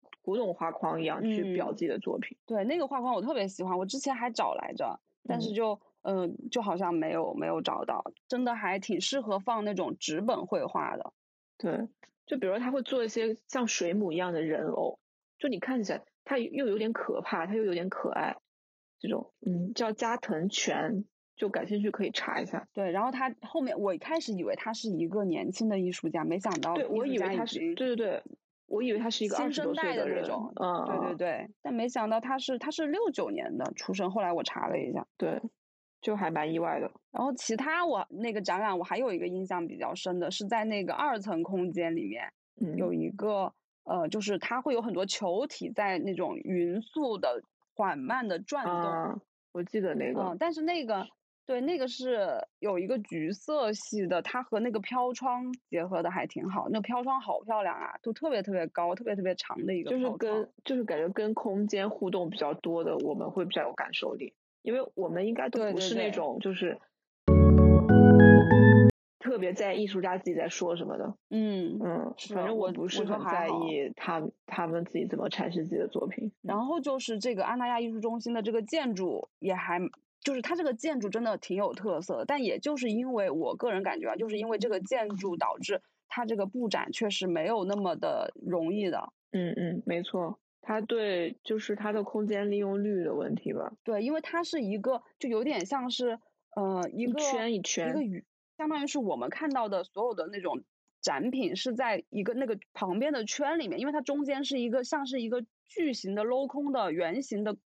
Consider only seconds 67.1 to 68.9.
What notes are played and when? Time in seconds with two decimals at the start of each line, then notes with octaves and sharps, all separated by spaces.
67.28 E2 D3 F#3 A3 C#5
67.58 C#5
67.89 G#2 E3 G#3 B3 F#5
68.20 G#5
68.51 A2 G#3 B3 A5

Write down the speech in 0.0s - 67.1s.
古董画框一样去表自己的作品，对那个画框我特别喜欢，我之前还找来着，但是就嗯，就好像没有没有找到，真的还挺适合放那种纸本绘画的。对，就比如他会做一些像水母一样的人偶，就你看起来他又有点可怕，他又有点可爱，这种嗯叫加藤泉，就感兴趣可以查一下。对，然后他后面我一开始以为他是一个年轻的艺术家，没想到对我以为他是对对对。我以为他是一个新生代的那种，嗯，对对对，但没想到他是他是六九年的出生。后来我查了一下，对，就还蛮意外的。然后其他我那个展览，我还有一个印象比较深的是在那个二层空间里面，有一个呃，就是它会有很多球体在那种匀速的缓慢的转动。我记得那个，嗯，但是那个。对，那个是有一个橘色系的，它和那个飘窗结合的还挺好。那飘窗好漂亮啊，都特别特别高，特别特别长的一个。就是跟就是感觉跟空间互动比较多的，我们会比较有感受力，因为我们应该都不是那种就是